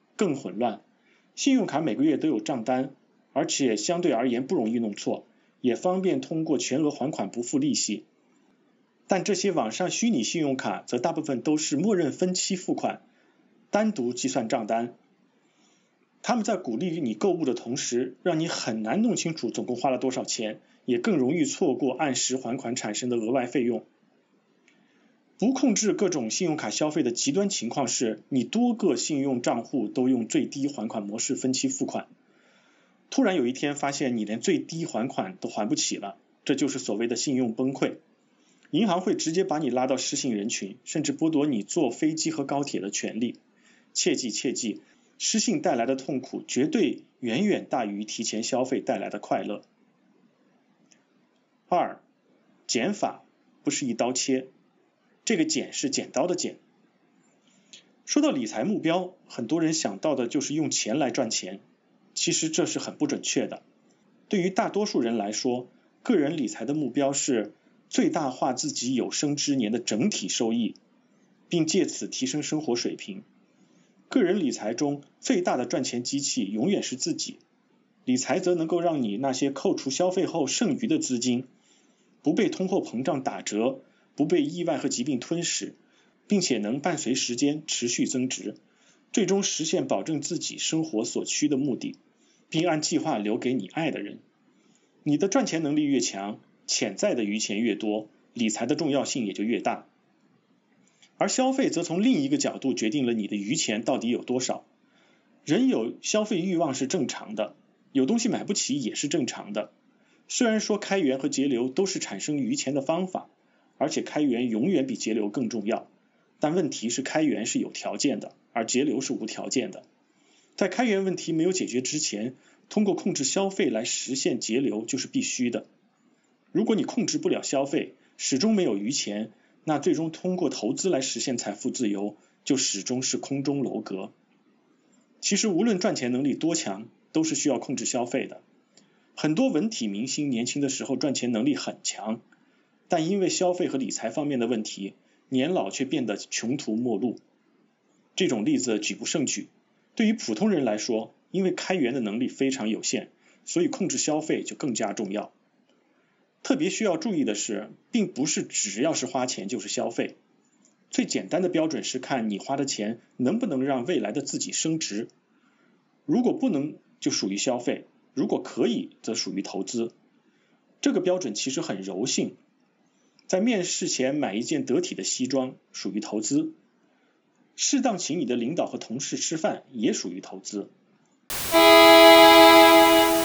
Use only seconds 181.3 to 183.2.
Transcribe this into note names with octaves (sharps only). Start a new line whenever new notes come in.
E4 G#4